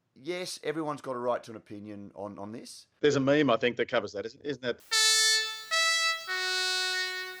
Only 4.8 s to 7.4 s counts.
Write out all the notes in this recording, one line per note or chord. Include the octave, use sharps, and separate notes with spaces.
A4
E5
F#4